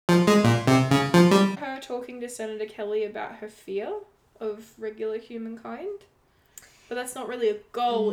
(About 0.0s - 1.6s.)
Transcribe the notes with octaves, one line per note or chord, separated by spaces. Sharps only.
F3
G#3
A#2
C3
C#3
F3
G3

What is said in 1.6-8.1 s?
her talking to Senator Kelly about her fear of regular humankind? But that's not really a goal.